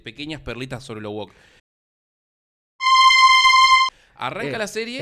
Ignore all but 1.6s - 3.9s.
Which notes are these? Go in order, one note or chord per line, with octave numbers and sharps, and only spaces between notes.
C6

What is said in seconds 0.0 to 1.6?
pequeñas perlitas sobre lo woke.